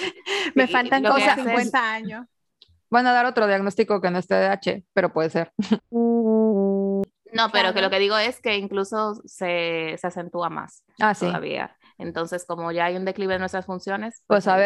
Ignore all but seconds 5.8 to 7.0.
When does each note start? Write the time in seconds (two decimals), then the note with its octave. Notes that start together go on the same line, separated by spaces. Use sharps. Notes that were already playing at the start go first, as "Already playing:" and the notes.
5.93 A#3
6.23 A3
6.53 G3